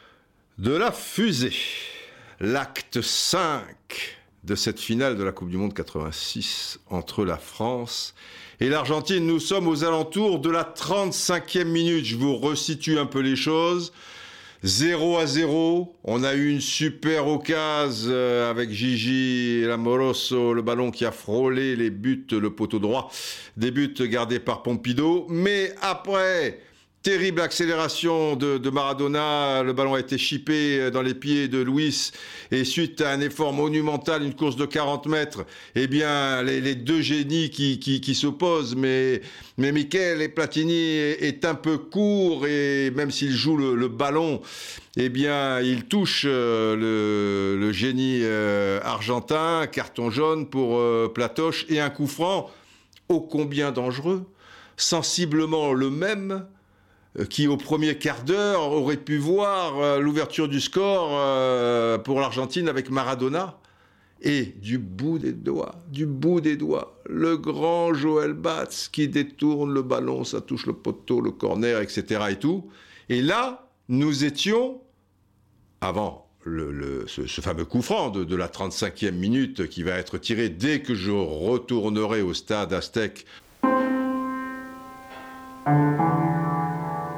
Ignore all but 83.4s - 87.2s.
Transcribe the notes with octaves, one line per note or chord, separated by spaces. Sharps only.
C4
D3
E3